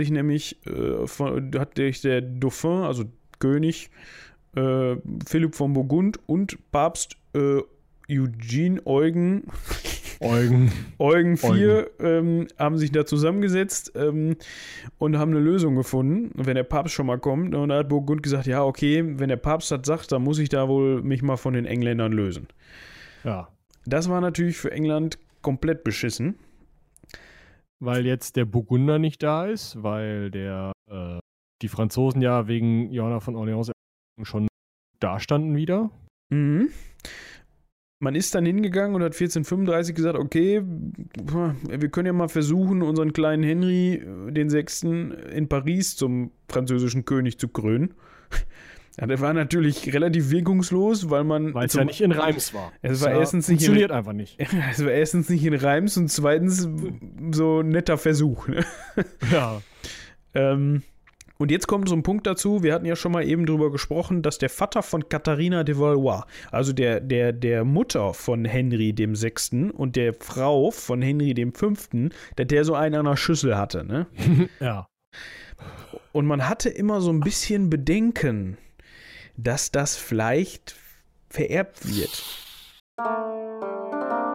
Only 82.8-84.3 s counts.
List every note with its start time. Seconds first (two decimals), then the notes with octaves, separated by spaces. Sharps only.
82.98 A#3
83.05 A3
83.62 G3
83.92 D4
84.01 C4
84.10 A#3